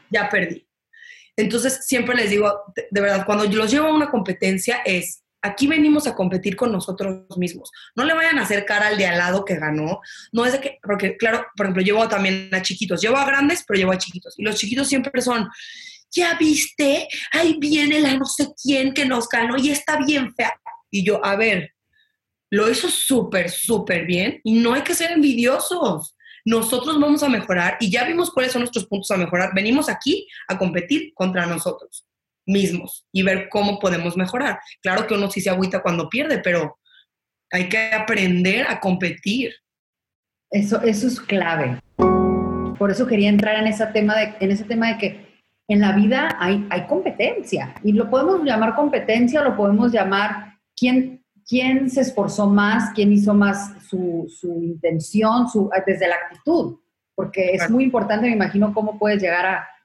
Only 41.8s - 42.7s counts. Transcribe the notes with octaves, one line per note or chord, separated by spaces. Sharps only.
E1 F#3 G#3 F#4 C#6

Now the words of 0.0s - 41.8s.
ya perdí. Entonces, siempre les digo, de verdad, cuando yo los llevo a una competencia es, Aquí venimos a competir con nosotros mismos. No le vayan a hacer cara al de al lado que ganó. No es de que, porque claro, por ejemplo, llevo también a chiquitos. Llevo a grandes, pero llevo a chiquitos. Y los chiquitos siempre son, ya viste, ahí viene la no sé quién que nos ganó y está bien fea. Y yo, a ver, lo hizo súper, súper bien y no hay que ser envidiosos. Nosotros vamos a mejorar y ya vimos cuáles son nuestros puntos a mejorar. Venimos aquí a competir contra nosotros mismos y ver cómo podemos mejorar. Claro que uno sí se agüita cuando pierde, pero hay que aprender a competir. Eso, eso es clave.